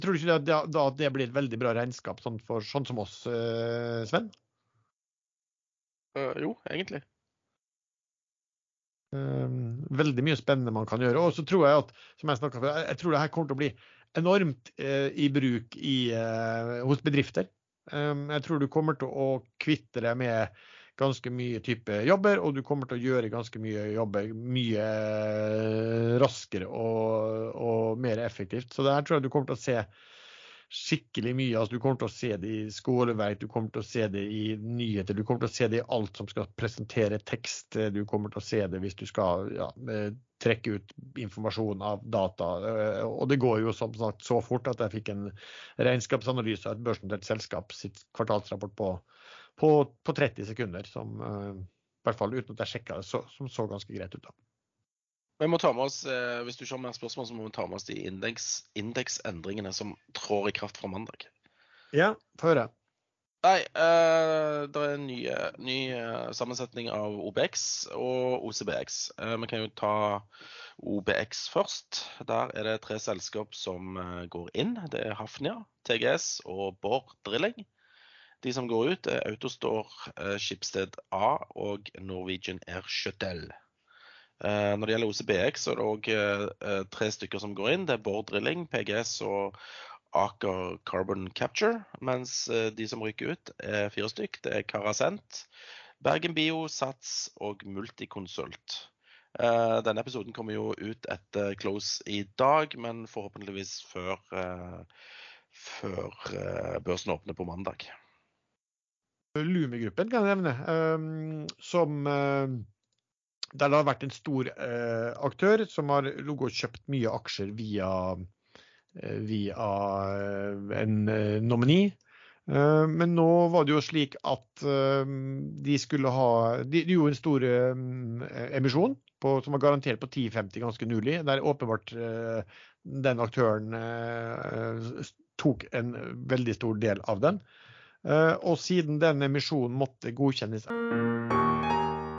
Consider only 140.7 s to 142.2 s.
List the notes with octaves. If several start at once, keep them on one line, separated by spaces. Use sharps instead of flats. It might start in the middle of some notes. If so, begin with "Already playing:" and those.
Already playing: A#3
A#2
D#2 C#6
G#5
D#2 A#5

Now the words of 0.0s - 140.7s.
tror du ikke det, da, at det blir et veldig bra regnskap sånn, for sånn som oss, eh, Sven? Uh, jo, egentlig. Um, veldig mye spennende man kan gjøre. Og så tror jeg at, som jeg snakket jeg tror det her kommer til å bli enormt uh, i bruk i, uh, hos bedrifter. Um, jeg tror du kommer til å kvitte deg med ganske mye type jobber, og du kommer til å gjøre ganske mye jobber mye raskere og, og mer effektivt. Så det her tror jeg du kommer til å se skikkelig mye. altså Du kommer til å se det i skoleverk, du kommer til å se det i nyheter, du kommer til å se det i alt som skal presentere tekst. Du kommer til å se det hvis du skal ja, trekke ut informasjon av data. Og det går jo som sagt så fort at jeg fikk en regnskapsanalyse av et børsnotert selskap sitt kvartalsrapport på, på, på 30 sekunder, som i hvert fall uten at jeg sjekka det, så, som så ganske greit ut. da. Vi må ta med oss, eh, Hvis du ikke har mer spørsmål, så må vi ta med oss de indeksendringene som trår i kraft fra mandag. Ja, få høre. Nei, uh, det er en ny, ny, uh, sammensetning av OBX og OCBX. Eh, vi kan jo ta OBX først. Der er det tre selskap som eh, går inn. Det er Hafnia, TGS og Borr Drilling. De som går ut, er Autostore, eh, Skipsted A og Norwegian Air Shuttle. Eh, når det gjelder OCBX, så er det òg eh, tre stykker som går inn. Det er Bård Drilling, PGS og Aker Carbon Capture. Mens eh, de som ryker ut, er fire stykk. Det er Carasent, Bergen Bio, Sats og Multiconsult. Denne episoden kommer jo ut etter close i dag, men forhåpentligvis før, før børsen åpner på mandag. Lumi-gruppen kan jeg nevne, som der det har vært en stor eh, aktør som har kjøpt mye aksjer via, eh, via eh, en eh, nomini. Eh, men nå var det jo slik at eh, de skulle ha De, de gjorde en stor emisjon på, som var garantert på 10,50 ganske nylig. Der åpenbart den aktøren tok en veldig stor del av den. Eh, og siden den emisjonen måtte godkjennes